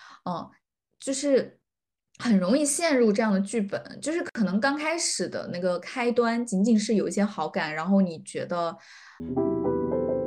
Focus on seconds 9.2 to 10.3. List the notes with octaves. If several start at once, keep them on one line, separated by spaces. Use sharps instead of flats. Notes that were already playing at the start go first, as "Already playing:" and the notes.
Already playing: E2
C3
E4 G4
F#3
E2 G4 B4
E2
A4 C5
C3
C5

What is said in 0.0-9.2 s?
嗯，就是很容易陷入这样的剧本。就是可能刚开始的那个开端仅仅是有一些好感，然后你觉得，